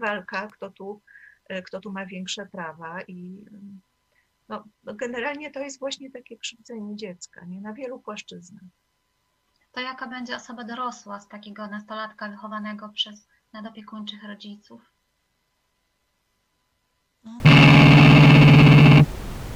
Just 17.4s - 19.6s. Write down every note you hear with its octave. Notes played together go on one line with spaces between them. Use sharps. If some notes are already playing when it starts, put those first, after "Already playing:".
D#2 C#3